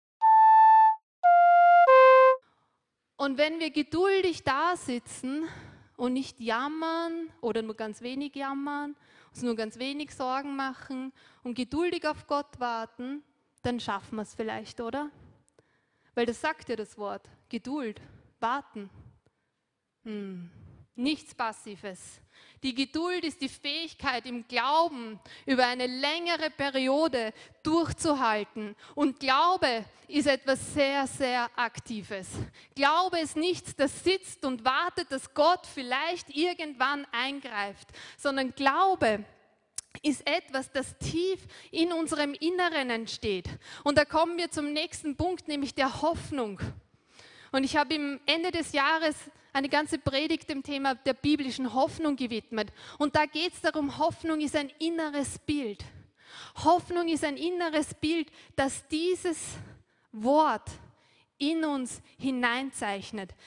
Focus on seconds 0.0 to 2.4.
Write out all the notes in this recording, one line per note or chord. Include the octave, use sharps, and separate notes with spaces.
A5
F5
C5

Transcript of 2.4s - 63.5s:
Und wenn wir geduldig da sitzen und nicht jammern oder nur ganz wenig jammern, uns nur ganz wenig Sorgen machen und geduldig auf Gott warten, dann schaffen wir es vielleicht, oder? Weil das sagt ja das Wort, Geduld, warten. Hm. Nichts Passives. Die Geduld ist die Fähigkeit, im Glauben über eine längere Periode durchzuhalten. Und Glaube ist etwas sehr, sehr Aktives. Glaube ist nichts, das sitzt und wartet, dass Gott vielleicht irgendwann eingreift, sondern Glaube ist etwas, das tief in unserem Inneren entsteht. Und da kommen wir zum nächsten Punkt, nämlich der Hoffnung. Und ich habe im Ende des Jahres eine ganze Predigt dem Thema der biblischen Hoffnung gewidmet. Und da geht es darum, Hoffnung ist ein inneres Bild. Hoffnung ist ein inneres Bild, das dieses Wort in uns hineinzeichnet.